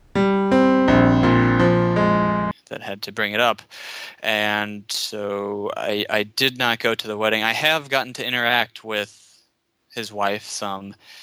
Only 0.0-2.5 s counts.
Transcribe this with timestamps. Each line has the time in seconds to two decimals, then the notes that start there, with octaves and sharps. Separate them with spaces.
0.15 G3
0.51 C4
0.88 A#1
1.23 A#2
1.59 F3
1.96 G#3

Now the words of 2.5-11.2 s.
that had to bring it up and so I, I did not go to the wedding i have gotten to interact with his wife some